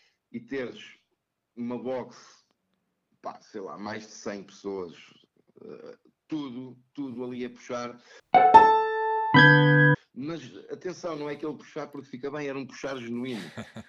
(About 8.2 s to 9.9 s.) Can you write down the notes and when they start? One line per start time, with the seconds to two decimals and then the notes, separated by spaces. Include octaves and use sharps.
8.34 A4 C5 F#5
8.54 A4 A5
9.34 D3 B3 B5 G6 G#6